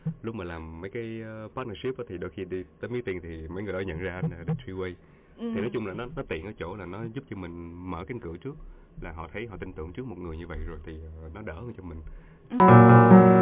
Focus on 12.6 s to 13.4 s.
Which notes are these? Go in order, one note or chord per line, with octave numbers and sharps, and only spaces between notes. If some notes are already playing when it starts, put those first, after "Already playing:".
Already playing: F#3 B5
A#2
A#2
F#3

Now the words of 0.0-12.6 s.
lúc mà làm mấy cái ờ, partnership á thì đôi khi đi tới meeting thì mấy người đó nhận ra anh là The Three Way ừ. thì nói chung là nó nó tiện ở chỗ là nó giúp cho mình mở cánh cửa trước là họ thấy họ tin tưởng trước một người như vậy rồi thì ờ, nó đỡ hơn cho mình ừ.